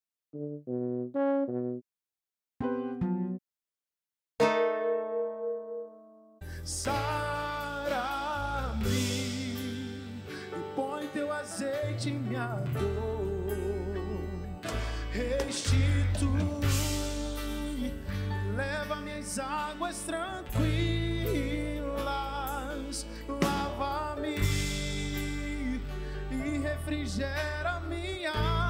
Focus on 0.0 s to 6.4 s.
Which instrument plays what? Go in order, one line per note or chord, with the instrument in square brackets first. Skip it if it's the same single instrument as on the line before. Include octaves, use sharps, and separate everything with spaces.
[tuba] D3
B2
C#4
B2
[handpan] B3 [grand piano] C4 G4 B4
[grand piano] F3 [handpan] F#3
[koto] A3 D#4 A4 [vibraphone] A#4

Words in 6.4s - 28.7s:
Sara-me e põe teu azeite em minha dor. Restitui, minhas águas tranquilas. Lava-me e refrigera minha